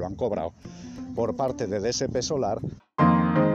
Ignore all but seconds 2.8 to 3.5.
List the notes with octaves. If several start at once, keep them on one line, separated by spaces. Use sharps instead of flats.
F2 D#3 A#3 C6
D#3 G#3 C4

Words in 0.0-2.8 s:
han cobrado, por parte de DSP Solar